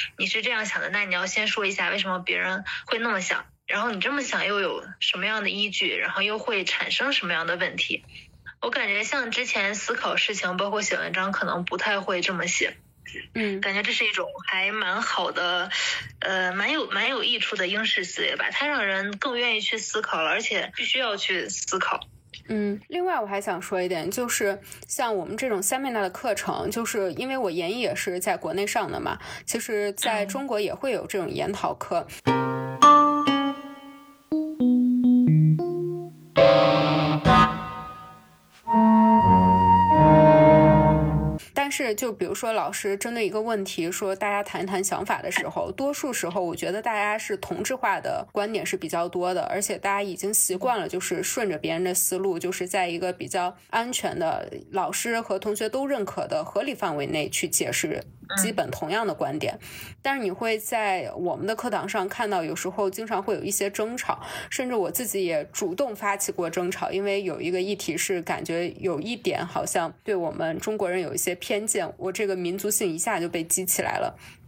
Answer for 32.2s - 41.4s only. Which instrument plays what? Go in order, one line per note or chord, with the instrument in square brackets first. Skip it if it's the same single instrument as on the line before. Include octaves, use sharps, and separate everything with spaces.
[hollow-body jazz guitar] C3 A#4
[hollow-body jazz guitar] D4 [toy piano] D6
[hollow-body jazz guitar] C#4
[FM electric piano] D#4
B3
B3
D#3
F4
[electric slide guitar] D3 D#3 [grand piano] C5 E5 [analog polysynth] C#5
[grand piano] A1 C6 [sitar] D#2 F#3 B3
[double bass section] A3 [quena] A#5
[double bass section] A1 F#2
[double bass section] C#2 D3 D#3 [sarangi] D#4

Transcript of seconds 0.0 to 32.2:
你是这样想的，那你要先说一下为什么别人会那么想。然后你这么想又有什么样的依据？然后又会产生什么样的问题？我感觉像之前思考事情，包括写文章，可能不太会这么写。嗯，感觉这是一种还蛮好的，呃，蛮有蛮有益处的英式思维吧。它让人更愿意去思考了，而且必须要去思考。嗯，另外我还想说一点，就是像我们这种 seminar 的课程，就是因为我研一也是在国内上的嘛，其实在中国也会有这种研讨课。